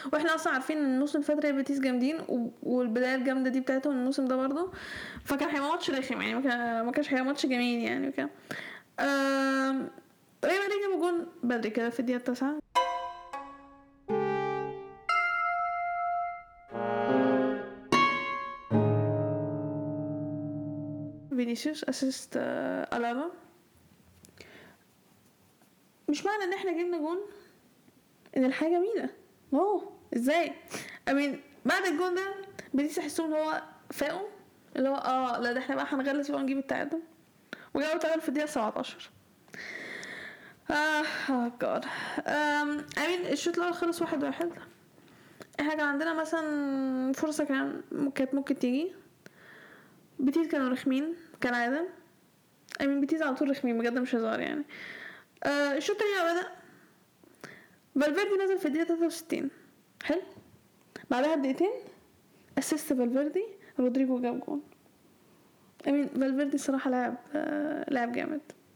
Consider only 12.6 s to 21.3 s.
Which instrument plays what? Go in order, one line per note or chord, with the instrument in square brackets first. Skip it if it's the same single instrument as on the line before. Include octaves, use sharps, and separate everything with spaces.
[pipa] F4 C5 B5
C#4
[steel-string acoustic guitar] C#3 G#3 A4 [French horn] G4
[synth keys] F5 E6 F6 C7
[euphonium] A#2 [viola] G#3
[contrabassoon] C3
[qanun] C#5 C6
[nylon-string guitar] A2 D3 D#3 D#4 G#4